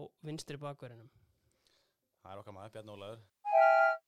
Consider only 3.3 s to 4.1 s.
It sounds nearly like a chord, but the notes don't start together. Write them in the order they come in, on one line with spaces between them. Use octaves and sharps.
G#5 G5 E5 F6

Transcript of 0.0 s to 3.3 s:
vinstri bakverðinum, Það er okkar maður, Bjarn Ólaður.